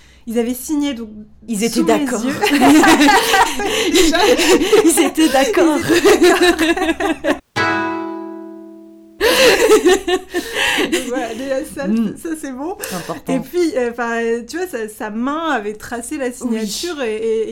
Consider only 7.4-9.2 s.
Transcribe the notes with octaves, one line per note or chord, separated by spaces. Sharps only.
G#3 E4 F#4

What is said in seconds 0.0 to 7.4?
Ils avaient signé donc ils étaient d'accord. ils étaient d'accord.